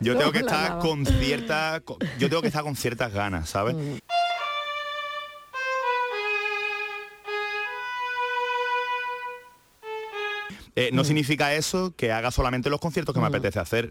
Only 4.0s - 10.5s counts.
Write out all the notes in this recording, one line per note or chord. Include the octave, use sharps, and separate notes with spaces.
F5
D5
C5
B4
G#4
G#4
B4
A4
G#4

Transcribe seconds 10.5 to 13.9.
Eh, no significa eso que haga solamente los conciertos que me apetece hacer.